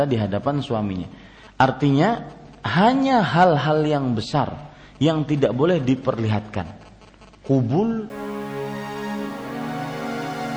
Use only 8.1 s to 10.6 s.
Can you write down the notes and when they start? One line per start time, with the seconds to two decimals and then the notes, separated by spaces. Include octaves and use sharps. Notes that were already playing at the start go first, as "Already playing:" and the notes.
Already playing: C#3 G#3 C#4
8.43 A#5
8.76 G#5
9.07 C3 D#3 A#3 C#4
9.40 F#5
9.72 F5
10.05 F5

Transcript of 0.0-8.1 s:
di hadapan suaminya. Artinya hanya hal-hal yang besar yang tidak boleh diperlihatkan. Kubul